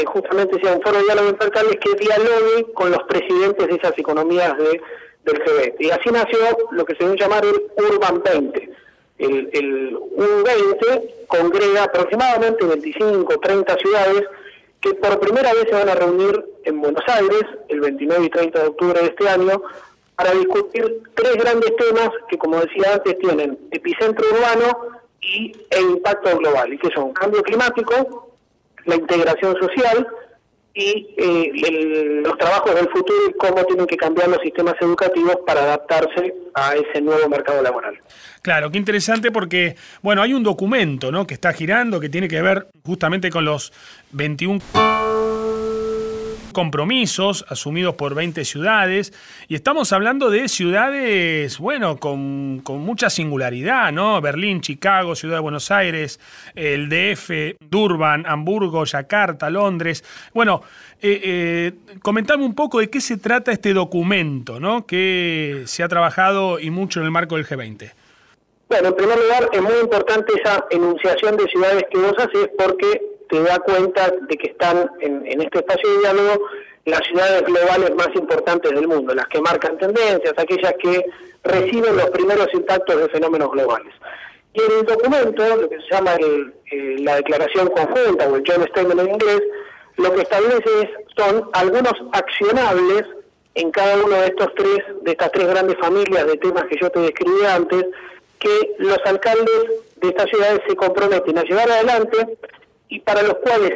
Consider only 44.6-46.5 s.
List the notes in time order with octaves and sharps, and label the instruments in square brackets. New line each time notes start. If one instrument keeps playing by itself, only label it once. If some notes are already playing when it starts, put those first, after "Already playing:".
[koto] A3 D5 F#5 [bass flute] A4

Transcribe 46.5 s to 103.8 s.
compromisos asumidos por 20 ciudades y estamos hablando de ciudades, bueno, con, con mucha singularidad, ¿no? Berlín, Chicago, Ciudad de Buenos Aires, el DF, Durban, Hamburgo, Yakarta, Londres. Bueno, eh, eh, comentame un poco de qué se trata este documento, ¿no? Que se ha trabajado y mucho en el marco del G20. Bueno, en primer lugar, es muy importante esa enunciación de ciudades que vos haces porque te da cuenta de que están en, este espacio de diálogo las ciudades globales más importantes del mundo, las que marcan tendencias, aquellas que reciben los primeros impactos de fenómenos globales. Y en el documento, lo que se llama la declaración conjunta o el Joint Statement en inglés, lo que establece son algunos accionables en cada uno de estos tres, de estas tres grandes familias de temas que yo te describí antes, que los alcaldes de estas ciudades se comprometen a llevar adelante y para los cuales